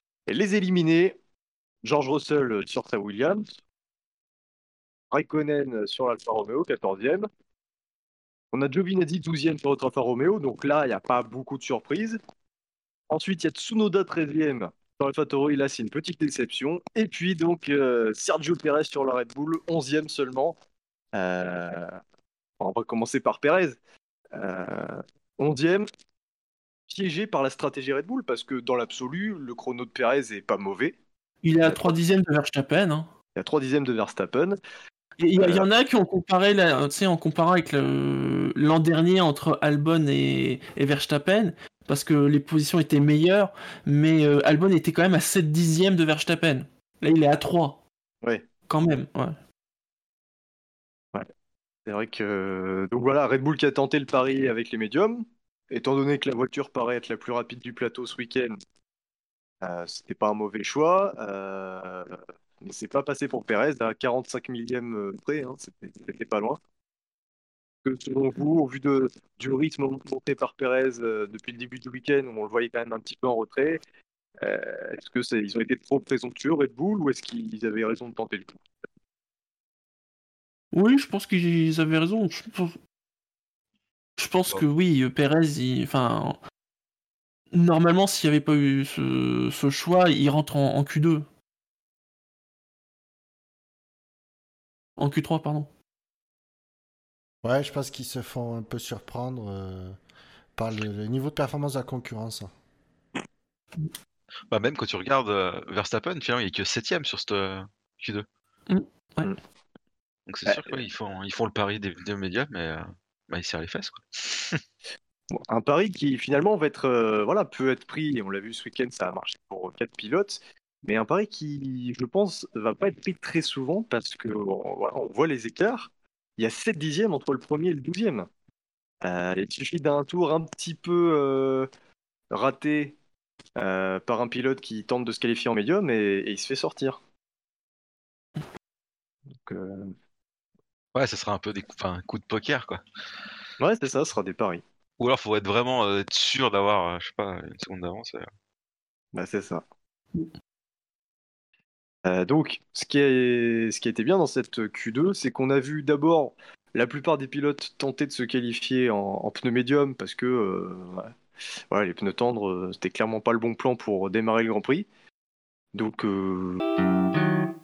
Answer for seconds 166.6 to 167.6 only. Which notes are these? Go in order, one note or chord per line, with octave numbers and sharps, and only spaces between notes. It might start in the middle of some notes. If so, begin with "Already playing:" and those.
Already playing: E4 G4
F#2
D#3 F#3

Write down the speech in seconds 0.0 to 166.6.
Et les éliminés, George Russell sur sa Williams, Raikkonen sur l'Alfa Romeo, 14e. On a Giovinazzi 12e sur notre Alfa Romeo, donc là, il n'y a pas beaucoup de surprises. Ensuite, il y a Tsunoda 13e sur AlphaTauri, là, c'est une petite déception. Et puis, donc, euh, Sergio Perez sur la Red Bull, 11e seulement. Euh, on va commencer par Perez. 11e, euh, piégé par la stratégie Red Bull, parce que dans l'absolu, le chrono de Perez est pas mauvais. Il est à 3 dixièmes de Verstappen. Hein. Il est à 3 dixièmes de Verstappen. Il y, en a qui ont comparé, tu sais, en comparant avec l'an dernier entre Albon et, Verstappen, parce que les positions étaient meilleures, mais Albon était quand même à 7 dixièmes de Verstappen. Là, il est à 3. Ouais. Quand même, ouais. Ouais. C'est vrai que. Donc voilà, Red Bull qui a tenté le pari avec les médiums. Étant donné que la voiture paraît être la plus rapide du plateau ce week-end, euh, c'était pas un mauvais choix. Euh, mais c'est pas passé pour Perez à 45 millième euh, près, hein, c'était pas loin. Que selon vous, au vu de, du rythme monté par Perez depuis le début du week-end, où on le voyait quand même un petit peu en retrait, est-ce que ils ont été trop présomptueux Red Bull ou est-ce qu'ils avaient raison de tenter le coup? Oui, je pense qu'ils avaient raison. Je pense, que oui, Perez, enfin, normalement, s'il n'y avait pas eu ce, choix, il rentre en, Q2. En Q3, pardon. Ouais, je pense qu'ils se font un peu surprendre euh, par le, niveau de performance de la concurrence. Bah même quand tu regardes euh, Verstappen, finalement, il est que 7ème sur ce euh, Q2. Mm, ouais. Donc c'est sûr qu'ils font, ils font le pari des vidéos médias, mais bah, il serre les fesses. Quoi. un pari qui finalement va être, euh, voilà, peut être pris, et on l'a vu ce week-end, ça a marché pour quatre pilotes, mais un pari qui, je pense, va pas être pris très souvent parce que on voit les écarts. Il y a 7 dixièmes entre le premier et le douzième. Euh, il suffit d'un tour un petit peu euh, raté par un pilote qui tente de se qualifier en médium et, il se fait sortir. Ouais, ça sera un peu des un coup de poker, quoi. Ouais, c'est ça, ce sera des paris. Ou alors, faut être vraiment euh, être sûr d'avoir, euh, je sais pas, une seconde d'avance. Euh. Bah, c'est ça. Donc, ce qui, a été bien dans cette Q2, c'est qu'on a vu d'abord la plupart des pilotes tenter de se qualifier en, pneus médium parce que voilà, les pneus tendres, c'était clairement pas le bon plan pour démarrer le Grand Prix. Donc,